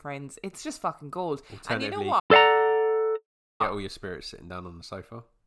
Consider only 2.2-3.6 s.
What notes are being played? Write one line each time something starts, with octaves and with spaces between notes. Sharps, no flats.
A4 D5 F5 F#5 A#5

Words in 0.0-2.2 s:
friends. It's just fucking gold. And you know what?